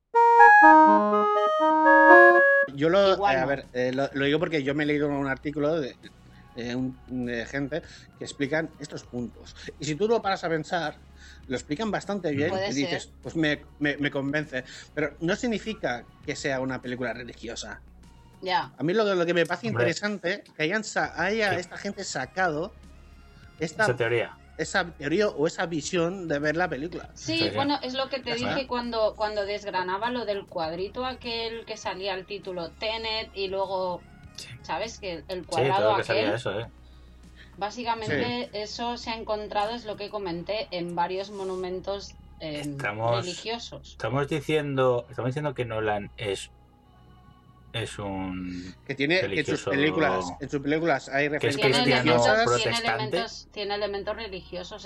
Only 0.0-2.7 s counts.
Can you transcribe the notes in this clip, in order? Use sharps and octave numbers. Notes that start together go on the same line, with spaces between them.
A#4
G#5
D#4
G#3
G#4
D#5
D#4
C#5
F4
C#5